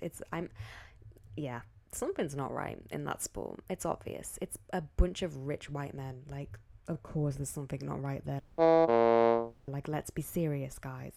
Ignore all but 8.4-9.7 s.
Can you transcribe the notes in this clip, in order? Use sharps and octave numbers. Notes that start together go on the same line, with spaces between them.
E3
A#2